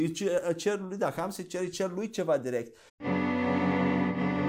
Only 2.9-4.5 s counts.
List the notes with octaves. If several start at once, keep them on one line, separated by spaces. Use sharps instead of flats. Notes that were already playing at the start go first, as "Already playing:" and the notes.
F#2 C#3 F#3 B3 D4
F2 C#3 F#3 B3 D4